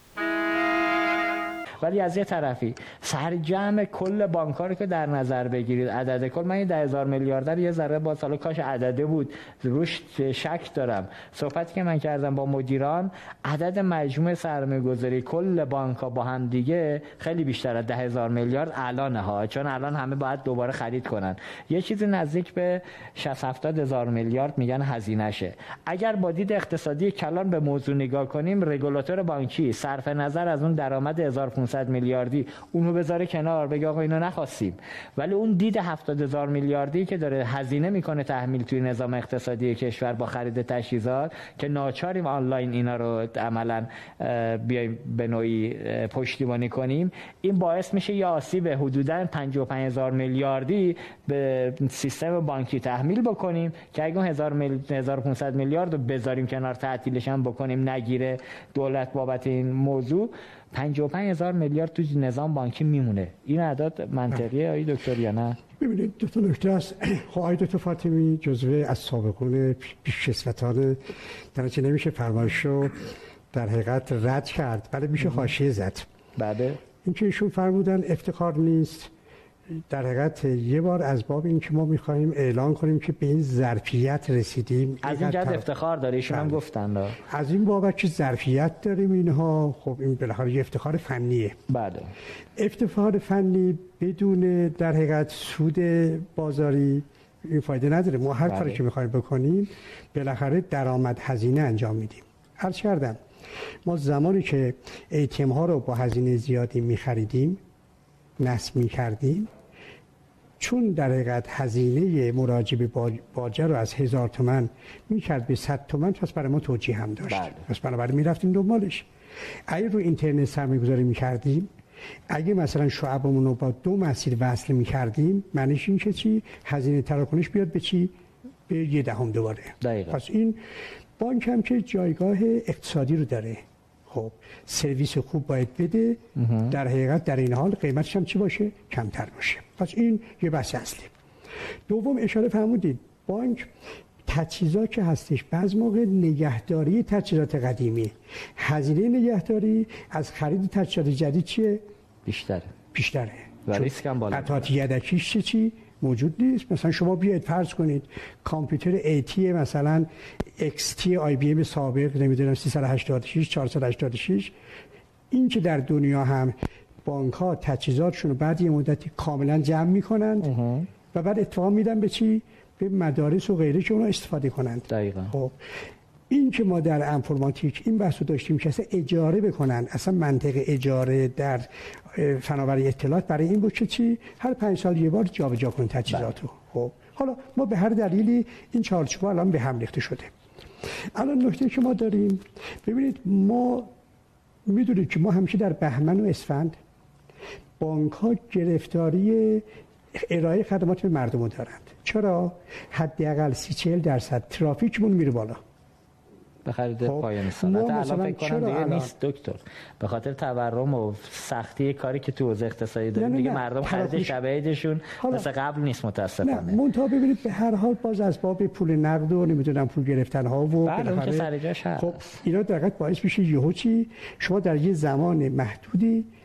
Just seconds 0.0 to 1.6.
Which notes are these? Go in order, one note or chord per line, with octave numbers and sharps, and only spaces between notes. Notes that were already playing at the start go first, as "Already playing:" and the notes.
G#3 E4
F5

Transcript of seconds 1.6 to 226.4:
ولی از یه طرفی سرجم کل بانک رو که در نظر نظر بگیرید. عدد کل. من این هزار میلیارد یه ذره با سال کاش عدده بود. روش شک دارم. صحبتی که من کردم با مدیران عدد مجموع سرمایه گذاری کل بانک ها با هم دیگه خیلی بیشتر از ده هزار میلیارد الان ها. چون الان همه باید دوباره خرید کنن. یه چیزی نزدیک به 60 70 هزار میلیارد میگن هزینه شه اگر با دید اقتصادی کلان به موضوع نگاه کنیم رگولاتور بانکی صرف نظر از اون درآمد 1500 میلیاردی اونو بذاره کنار بگه آقا اینو نخواستیم. ولی اون دید 70 هزار میلیاردی که داره هزینه می‌کنه تحمیل توی نظام اقتصادی کشور با خرید تجهیزات که ناچاریم آنلاین اینا رو عملا بیایم به نوعی پشتیبانی کنیم. این باعث میشه یا آسیب حدودا 55 هزار میلیاردی به سیستم بانکی تحمیل بکنیم که اگه 1500 میلیارد رو بذاریم کنار تعطیلش هم بکنیم نگیره دولت بابت این موضوع. 55 هزار میلیارد تو نظام بانکی میمونه. این اعداد منطقیه آقای دکتر یا نه؟ ببینید دو تا نکته است. خب آقای دکتر فاطمی جزوه از سابقون پیشکسوتان درجه نمیشه فرمایش رو در حقیقت رد کرد ولی میشه حاشیه زد. بله. این که ایشون فرمودن افتخار نیست. در حقیقت یه بار از باب این که ما می‌خوایم اعلان کنیم که به این ظرفیت رسیدیم از این جد افتخار داره ایشون هم بله. گفتن. از این بابت که ظرفیت داریم اینها خب این بالاخره یه افتخار فنیه بله افتخار فنی بدون در حقیقت سود بازاری این فایده نداره ما هر کاری بله. که می‌خوایم بکنیم بالاخره درآمد هزینه انجام میدیم عرض کردم ما زمانی که ایتیم ها رو با هزینه زیادی میخریدیم نصب می‌کردیم چون در حقیقت هزینه مراجع به باجه رو از هزار تومن می‌کرد به صد تومن پس برای ما توجیه هم داشت. بله. پس بنابراین می‌رفتیم دنبالش. اگه رو اینترنت سرمایه گذاری می‌کردیم اگه مثلا شعبمون رو با دو مسیر وصل می‌کردیم معنیش این که چی؟ هزینه تراکنش بیاد به چی؟ به یه دهم دوباره. دقیقا. پس این بانک هم که جایگاه اقتصادی رو داره. خب سرویس خوب باید بده. در حقیقت در این حال قیمتش هم چی باشه؟ کمتر باشه. پس این یه بحث اصلی. دوم اشاره فرمودید. بانک تجهیزات که هستش بعض موقع نگهداری تجهیزات قدیمی. هزینه نگهداری از خرید تجهیزات جدید چیه؟ بیشتره. بیشتره. و ریسک هم بالا قطعات یدکیش چی چی؟ موجود نیست. مثلا شما بیاید فرض کنید کامپیوتر ایتی مثلا XT آی بی ام سابق نمی‌دونم 386 486 این که در دنیا هم بانک ها تجهیزاتشون رو بعد یه مدتی کاملا جمع می‌کنند و بعد اتفاق میدن به چی؟ به مدارس و غیره که اونا استفاده کنند. دقیقا. خب. این که ما در انفرماتیک این بحث رو داشتیم که اصلا اجاره بکنن اصلا منطق اجاره در فناوری اطلاعات برای این بود که چی؟ هر پنج سال یه بار جابجا کن تجهیزاتو. بله. خب حالا ما به هر دلیلی این چارچوب الان به هم ریخته شده. الان نکته که ما داریم ببینید ما می‌دونید که ما همیشه در بهمن و اسفند بانک ها گرفتاری ارائه خدمات به مردم دارند. چرا؟ حداقل سی چهل درصد ترافیکمون میره بالا. به خرید خب. پایان سال. الان فکر کنم دیگه نیست دکتر. به خاطر تورم و سختی کاری که تو حوزه اقتصادی داریم دیگه مردم خرید شبهیدشون مثل قبل نیست متاسفانه. نه منتها ببینید به هر حال باز از باب پول نقد و نمی‌دونم پول گرفتن ها و بله که سر جاش خب اینا دقیقاً باعث میشه یهو چی؟ شما در یه زمان محدودی